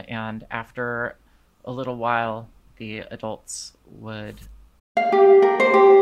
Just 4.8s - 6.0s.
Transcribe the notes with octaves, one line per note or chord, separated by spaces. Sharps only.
F5
G4
A#4
C5
G4